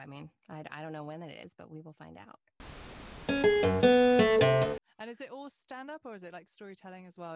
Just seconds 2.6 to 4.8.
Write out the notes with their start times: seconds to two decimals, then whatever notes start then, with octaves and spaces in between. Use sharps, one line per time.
3.29 C#4
3.44 G#4
3.63 F#2
3.83 B3
4.19 A3
4.41 C3
4.62 D2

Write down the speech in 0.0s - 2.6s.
I mean, I, I don't know when it is, but we will find out.